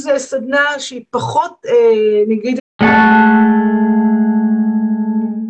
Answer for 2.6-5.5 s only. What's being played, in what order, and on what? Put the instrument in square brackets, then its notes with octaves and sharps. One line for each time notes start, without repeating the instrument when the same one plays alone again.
[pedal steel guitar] G#3 A3 F#5 A5 C#6